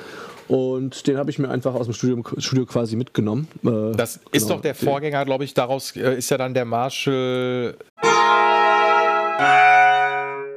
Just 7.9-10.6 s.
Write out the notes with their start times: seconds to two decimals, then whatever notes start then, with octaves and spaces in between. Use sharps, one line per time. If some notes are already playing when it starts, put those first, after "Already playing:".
8.03 G#3 F4 A#4 E5 G#5
9.39 C#3 F#5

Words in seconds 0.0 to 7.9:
Und den habe ich mir einfach aus dem Studio, Studio quasi mitgenommen. Äh, das ist genau. doch der Vorgänger, glaube ich, daraus äh, ist ja dann der Marshall